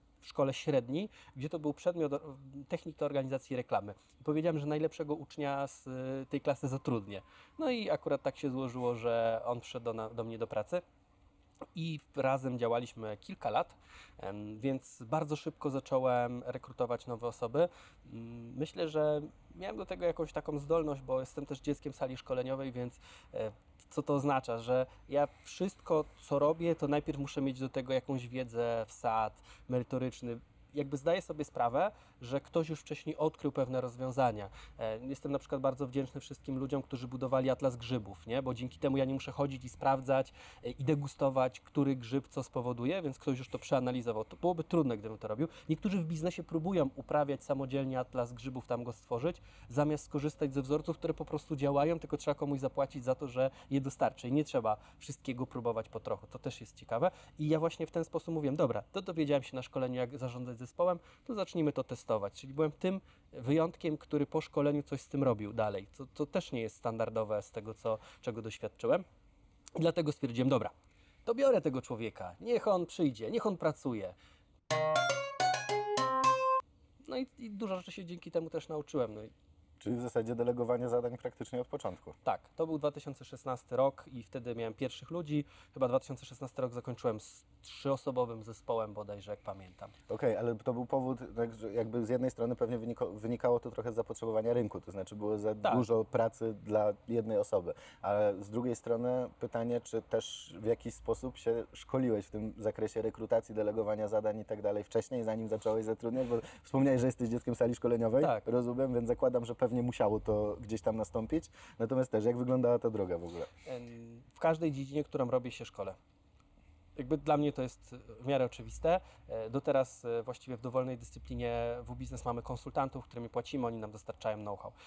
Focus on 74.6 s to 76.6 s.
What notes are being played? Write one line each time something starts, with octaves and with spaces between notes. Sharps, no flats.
D#3
F5
C#5
F#5
G#5
G#4
C4
C5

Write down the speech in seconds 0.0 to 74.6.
w szkole średniej, gdzie to był przedmiot technika organizacji reklamy. I powiedziałem, że najlepszego ucznia z tej klasy zatrudnię. No i akurat tak się złożyło, że on przyszedł do, do mnie do pracy i razem działaliśmy kilka lat, więc bardzo szybko zacząłem rekrutować nowe osoby. Mm, Myślę, że miałem do tego jakąś taką zdolność, bo jestem też dzieckiem sali szkoleniowej, więc e, co to oznacza, że ja wszystko, co robię, to najpierw muszę mieć do tego jakąś wiedzę, wsad merytoryczny. Jakby zdaję sobie sprawę, że ktoś już wcześniej odkrył pewne rozwiązania. E, Jestem na przykład bardzo wdzięczny wszystkim ludziom, którzy budowali atlas grzybów, nie? bo dzięki temu ja nie muszę chodzić i sprawdzać e, i degustować, który grzyb co spowoduje, więc ktoś już to przeanalizował. To byłoby trudne, gdybym to robił. Niektórzy w biznesie próbują uprawiać samodzielnie atlas grzybów, tam go stworzyć, zamiast skorzystać ze wzorców, które po prostu działają, tylko trzeba komuś zapłacić za to, że je dostarczy i nie trzeba wszystkiego próbować po trochu. To też jest ciekawe. I ja właśnie w ten sposób mówiłem, dobra, to dowiedziałem się na szkoleniu, jak zarządzać zespołem, to zacznijmy to testować. Czyli byłem tym wyjątkiem, który po szkoleniu coś z tym robił dalej, co, co też nie jest standardowe z tego, co, czego doświadczyłem. I dlatego stwierdziłem, dobra, to biorę tego człowieka, niech on przyjdzie, niech on pracuje.